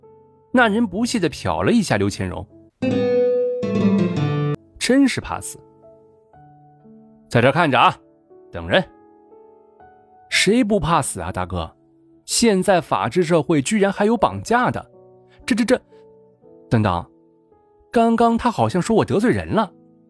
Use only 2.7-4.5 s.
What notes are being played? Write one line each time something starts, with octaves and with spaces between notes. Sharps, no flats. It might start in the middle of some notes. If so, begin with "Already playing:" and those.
C4
B3
A3
A3
G3
F3
D3